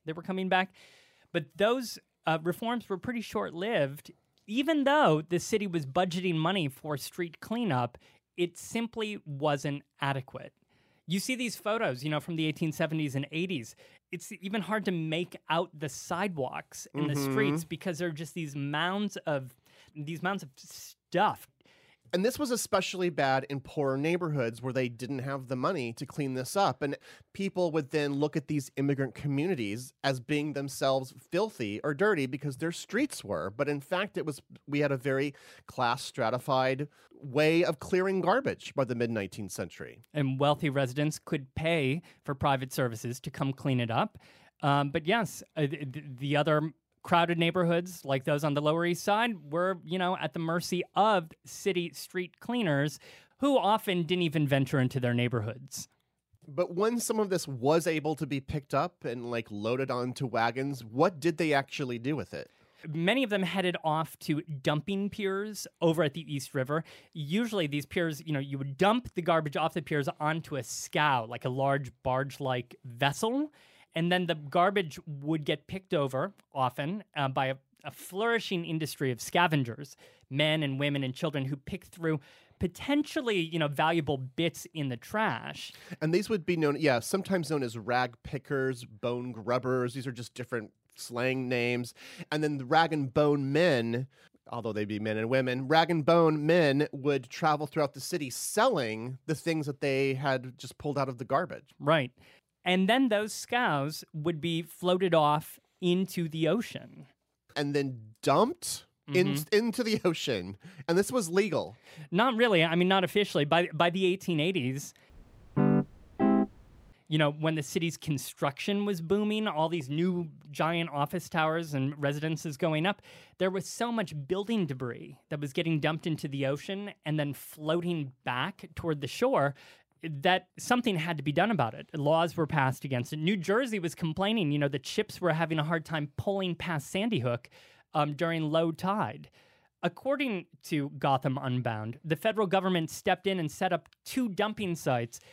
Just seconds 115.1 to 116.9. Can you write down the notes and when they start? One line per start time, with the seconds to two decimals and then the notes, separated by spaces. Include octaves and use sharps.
115.57 D3 G3 B3
116.20 G#3 C4 E4 G4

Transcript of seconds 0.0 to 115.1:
They were coming back. But those uh, reforms were pretty short lived. Even though the city was budgeting money for street cleanup, it simply wasn't adequate. You see these photos, you know, from the 1870s and 80s. It's even hard to make out the sidewalks in the mm-hmm. streets because there are just these mounds of these mounds of stuff And this was especially bad in poorer neighborhoods where they didn't have the money to clean this up. And people would then look at these immigrant communities as being themselves filthy or dirty because their streets were. But in fact, it was we had a very class stratified way of clearing garbage by the mid 19th century. and wealthy residents could pay for private services to come clean it up. Um, but yes, uh, th- th- the other crowded neighborhoods, like those on the Lower East Side, were you know at the mercy of city street cleaners, who often didn't even venture into their neighborhoods. But when some of this was able to be picked up and like loaded onto wagons, what did they actually do with it? Many of them headed off to dumping piers over at the East River. Usually, these piers, you know, you would dump the garbage off the piers onto a scow, like a large barge like vessel. And then the garbage would get picked over often uh, by a, a flourishing industry of scavengers, men and women and children who pick through potentially, you know, valuable bits in the trash. And these would be known, yeah, sometimes known as rag pickers, bone grubbers. These are just different slang names. And then the rag and bone men, although they'd be men and women, rag and bone men would travel throughout the city selling the things that they had just pulled out of the garbage. Right. And then those scows would be floated off into the ocean. And then dumped in, mm-hmm. into the ocean. And this was legal. Not really. I mean, not officially. By by the 1880s,